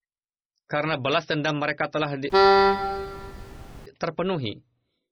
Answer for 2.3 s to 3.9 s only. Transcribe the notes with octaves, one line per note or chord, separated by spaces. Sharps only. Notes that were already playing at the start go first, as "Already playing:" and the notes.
G3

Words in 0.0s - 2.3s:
Karena balas dendam mereka telah